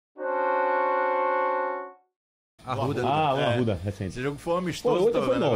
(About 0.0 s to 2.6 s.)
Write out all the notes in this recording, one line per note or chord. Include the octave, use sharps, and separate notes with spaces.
C#4 D4 F#4 C5